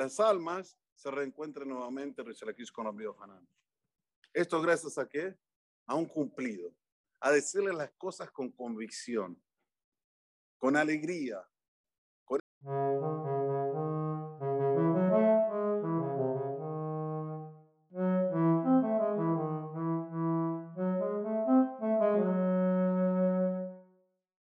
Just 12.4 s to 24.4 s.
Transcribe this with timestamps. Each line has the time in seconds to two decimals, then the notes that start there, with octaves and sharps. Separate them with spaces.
12.64 C#3
13.00 D#3
13.22 C#3
13.46 C#3
13.70 D#3
14.40 C#3
14.58 C#3
14.75 E3
14.94 F#3
15.10 A3
15.46 G#3
15.82 E3
15.99 C#3
16.17 C3
16.34 C#3
16.52 D#3
17.93 F#3
18.28 E3
18.64 C4
18.82 A3
18.99 G#3
19.17 E3
19.34 D#3
19.70 E3
20.05 E3
20.76 F#3
20.99 G#3
21.23 A3
21.46 C4
21.81 A3
21.99 G#3
22.16 F#3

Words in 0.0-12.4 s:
las almas, se reencuentre nuevamente Rish con los Hanan. Esto gracias a qué? A un cumplido a decirle las cosas con convicción, con alegría, con